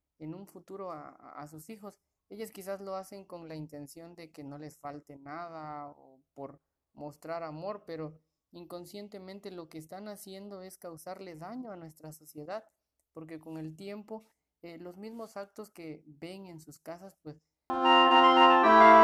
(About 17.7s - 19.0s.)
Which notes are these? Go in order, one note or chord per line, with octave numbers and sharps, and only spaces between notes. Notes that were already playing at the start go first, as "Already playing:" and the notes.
Already playing: C4 F4
A#5
C4 F4 A#5
C6
A#5
A5
A3 E4 G4 G5
F5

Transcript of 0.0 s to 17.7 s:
en un futuro a, a, sus hijos. Ellas quizás lo hacen con la intención de que no les falte nada o por mostrar amor, pero inconscientemente lo que están haciendo es causarle daño a nuestra sociedad, porque con el tiempo eh, los mismos actos que ven en sus casas, pues